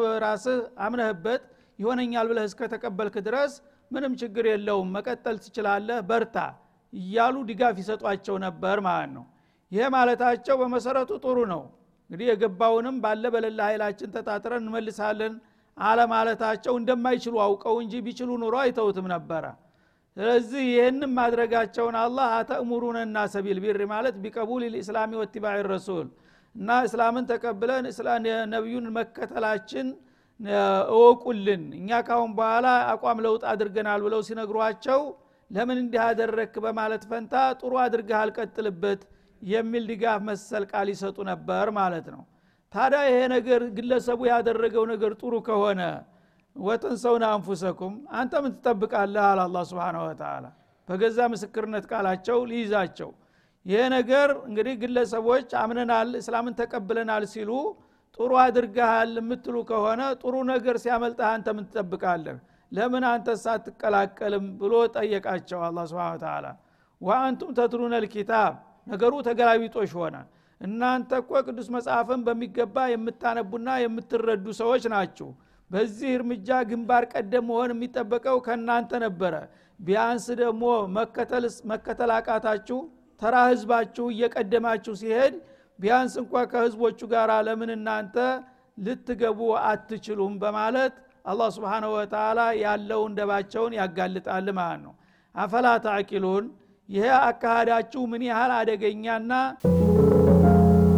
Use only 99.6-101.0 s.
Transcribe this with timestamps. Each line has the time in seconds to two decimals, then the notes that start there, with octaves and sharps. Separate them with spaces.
99.64 F2 B4
99.80 G#3
99.86 G#4
99.95 C#3 A4
100.11 F2 B4
100.27 F2 C#5
100.43 G#3 F5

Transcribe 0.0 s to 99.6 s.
በራስህ አምነህበት ይሆነኛል ብለህ እስከተቀበልክ ድረስ ምንም ችግር የለውም መቀጠል ትችላለህ በርታ እያሉ ድጋፍ ይሰጧቸው ነበር ማለት ነው። ይሄ ማለታቸው በመሰረቱ ጥሩ ነው። እንግዲህ የገባውንም ባለ በሌላ ኃይላችን ተጣጥረን እንመልሳለን አለማለታቸው እንደማይችሉ አውቀው እንጂ ቢችሉ ኑሮ አይተውትም ነበረ። ስለዚህ ይህንም ማድረጋቸውን አላህ አተእሙሩነ ናሰ ቢልቢር ማለት ቢቀቡል ልእስላሚ ወቲባዕ ረሱል እና እስላምን ተቀብለን ነቢዩን መከተላችን እወቁልን። እኛ ካሁን በኋላ አቋም ለውጥ አድርገናል ብለው ሲነግሯቸው ለምን እንዲህ አደረክ በማለት ፈንታ ጥሩ አድርገህ አልቀጥልበት የሚል ድጋፍ መሰል ቃል ይሰጡ ነበር ማለት ነው። ታዲያ ይሄ ነገር ግለሰቡ ያደረገው ነገር ጥሩ ከሆነ ወተንሰውና አንፉሰኩም አንተ ምን ትጠብቃለህ አለ አላ ስብን ወተላ በገዛ ምስክርነት ቃላቸው ሊይዛቸው ይሄ ነገር እንግዲህ ግለሰቦች አምነናል እስላምን ተቀብለናል ሲሉ ጥሩ አድርገሃል የምትሉ ከሆነ ጥሩ ነገር ሲያመልጠህ አንተ ምን ለምን አንተ ሳትቀላቀልም ብሎ ጠየቃቸው አላ ስብን ተላ ወአንቱም ተትሉነ ልኪታብ ነገሩ ተገላቢጦሽ ሆነ እናንተ እኮ ቅዱስ መጽሐፍን በሚገባ የምታነቡና የምትረዱ ሰዎች ናችሁ። በዚህ እርምጃ ግንባር ቀደም መሆን የሚጠበቀው ከእናንተ ነበረ። ቢያንስ ደግሞ መከተል አቃታችሁ ተራ ህዝባችሁ እየቀደማችሁ ሲሄድ ቢያንስ እንኳ ከህዝቦቹ ጋር ለምን እናንተ ልትገቡ አትችሉም? በማለት አላህ ስብንሁ ወተላ ያለውን ደባቸውን ያጋልጣል ማለት ነው። አፈላ ታቂሉን ይሄ አካሃዳችሁ ምን ያህል አደገኛና